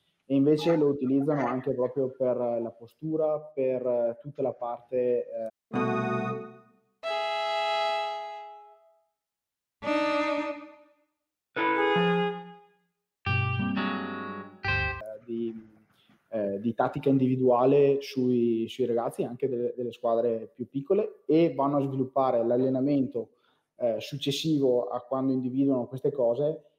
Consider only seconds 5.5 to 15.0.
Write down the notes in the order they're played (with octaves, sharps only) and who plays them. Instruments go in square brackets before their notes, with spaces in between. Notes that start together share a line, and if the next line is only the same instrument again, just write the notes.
[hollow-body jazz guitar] C2 B2 [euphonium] A3 [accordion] F#4 D#6
[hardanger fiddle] G#4 E5
[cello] D4 D#4
[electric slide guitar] E4 A4 B4
[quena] G#4
[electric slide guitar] F3
[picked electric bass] G2 B2 [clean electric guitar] G4
[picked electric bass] G3 A#3 C4
[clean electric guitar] G2 F#3 G#3
[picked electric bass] G1 D2 [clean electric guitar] G4 C5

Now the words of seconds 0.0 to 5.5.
E invece lo utilizzano anche proprio per la postura, per tutta la parte eh,